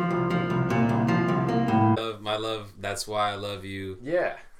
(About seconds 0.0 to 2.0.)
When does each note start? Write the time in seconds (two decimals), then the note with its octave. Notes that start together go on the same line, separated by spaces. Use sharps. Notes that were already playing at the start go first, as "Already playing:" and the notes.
Already playing: F3
0.11 C2
0.30 F3
0.50 C2
0.70 A#2
0.89 C2
1.08 F3
1.28 C2
1.48 A#3
1.68 A2